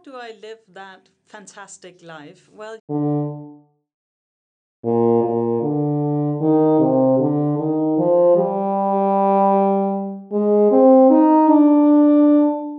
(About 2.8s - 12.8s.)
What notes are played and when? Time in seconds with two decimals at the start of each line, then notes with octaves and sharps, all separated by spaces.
2.90 D3
4.84 A#2
5.23 A#2
5.62 D3
6.41 D#3
6.80 C3
7.19 D3
7.59 D#3
7.98 F3
8.36 G3
10.32 G#3
10.71 C4
11.10 D#4
11.49 D4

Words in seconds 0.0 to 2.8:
do I live that fantastic life? Well,